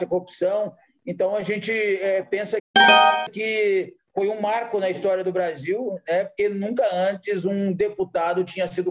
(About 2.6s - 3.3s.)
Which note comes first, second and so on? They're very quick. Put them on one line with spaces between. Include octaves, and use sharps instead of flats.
G5 A#4 F#5 D#5